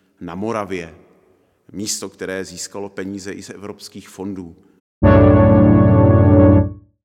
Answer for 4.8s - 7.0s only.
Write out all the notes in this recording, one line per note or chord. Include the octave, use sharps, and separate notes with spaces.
C2 F#2 A2 D4 C#5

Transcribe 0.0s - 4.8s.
na Moravě, místo, které získalo peníze i z evropských fondů,